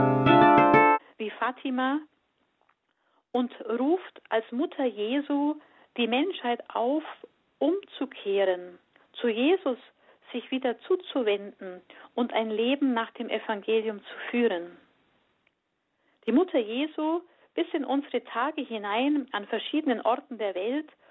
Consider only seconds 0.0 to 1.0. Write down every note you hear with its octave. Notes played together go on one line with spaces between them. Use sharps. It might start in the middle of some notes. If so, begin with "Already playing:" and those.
Already playing: C3 G#3 D4 F5
G#3 D4 F4 E5
D5
C5
A4